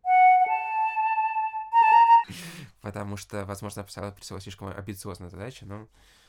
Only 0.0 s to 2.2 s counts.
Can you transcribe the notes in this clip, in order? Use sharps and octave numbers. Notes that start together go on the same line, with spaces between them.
F#5
F#5
A5
A#5
A5
A#5
A#5